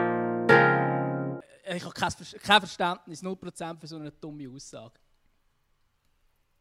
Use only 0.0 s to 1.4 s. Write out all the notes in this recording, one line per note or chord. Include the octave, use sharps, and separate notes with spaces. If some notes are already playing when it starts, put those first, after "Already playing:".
Already playing: A#2 F3 A#3 D#4
C#3 F3 G#3 C4 A#4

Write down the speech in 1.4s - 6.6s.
ich habe kein, kein Verständnis, 0% für so eine dumme Aussage.